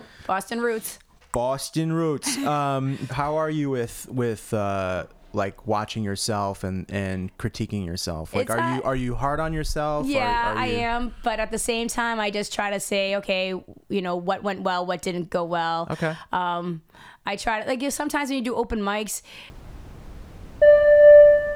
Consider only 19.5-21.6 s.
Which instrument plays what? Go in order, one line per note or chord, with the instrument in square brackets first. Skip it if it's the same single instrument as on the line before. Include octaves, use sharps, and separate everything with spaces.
[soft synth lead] D5